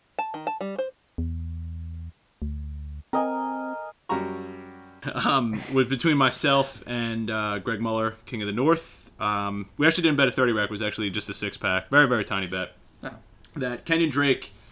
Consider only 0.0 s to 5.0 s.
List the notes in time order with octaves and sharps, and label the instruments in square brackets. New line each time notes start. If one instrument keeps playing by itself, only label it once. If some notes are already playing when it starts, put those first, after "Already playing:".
[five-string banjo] A5
D#3
A5
G3
C5
[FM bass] E2
D2
[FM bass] C4 [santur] A#4 D#5 G#5
[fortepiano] F#2 G3 F#4 A#5 C#6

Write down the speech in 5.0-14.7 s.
Um, with between myself and uh, Greg Muller, King of the North. Um, we actually didn't bet a thirty rack. It was actually just a six pack, very very tiny bet. Oh. That Kenyon Drake